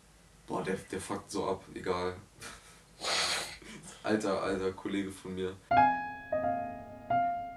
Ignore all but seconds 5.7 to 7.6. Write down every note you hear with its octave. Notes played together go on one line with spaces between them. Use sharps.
F5
G#5
D#5
F5
F5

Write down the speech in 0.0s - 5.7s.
Boah, der, der fuckt so ab, egal. Alter, alter Kollege von mir.